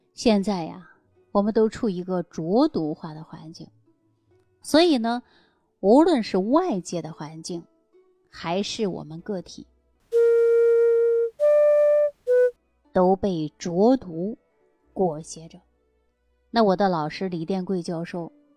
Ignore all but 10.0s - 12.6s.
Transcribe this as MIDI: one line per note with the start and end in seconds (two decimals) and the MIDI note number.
10.13 11.25 70
11.40 12.06 74
12.27 12.46 71